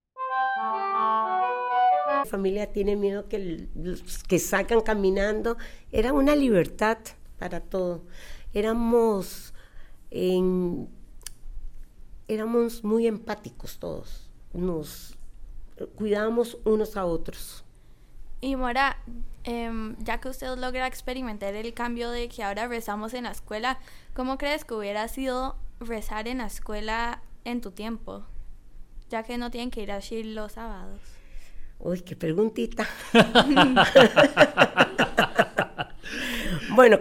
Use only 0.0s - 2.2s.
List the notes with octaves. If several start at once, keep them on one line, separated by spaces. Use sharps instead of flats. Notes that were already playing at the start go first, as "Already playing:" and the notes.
C5
G5
A3
G4
A3
F#4
B4
F#5
D5
C#4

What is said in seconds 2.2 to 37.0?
familia tiene miedo que que sacan caminando. Era una libertad para todo. Éramos en- éramos muy empáticos todos. Nos cuidábamos unos a otros. Y Mora, em, ya que usted logra experimentar el cambio de que ahora rezamos en la escuela, ¿cómo crees que hubiera sido rezar en la escuela en tu tiempo? Ya que no tienen que ir a Shil los sábados. Uy, qué preguntita. bueno,